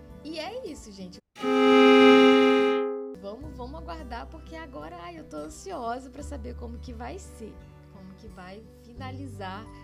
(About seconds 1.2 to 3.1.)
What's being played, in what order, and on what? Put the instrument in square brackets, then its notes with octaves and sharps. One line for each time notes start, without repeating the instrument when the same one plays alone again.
[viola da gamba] C4 G#4